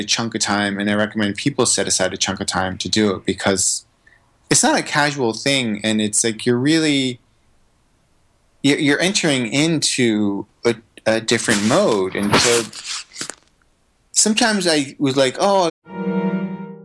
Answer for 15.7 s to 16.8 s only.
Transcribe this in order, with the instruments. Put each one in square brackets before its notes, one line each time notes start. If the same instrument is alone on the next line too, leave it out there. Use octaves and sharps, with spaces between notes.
[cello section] E3 F#3 G3 A#4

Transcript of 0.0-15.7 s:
a chunk of time, and I recommend people set aside a chunk of time to do it because it's not a casual thing, and it's like you're really. You're entering into a, a different mode, and so sometimes I was like, oh,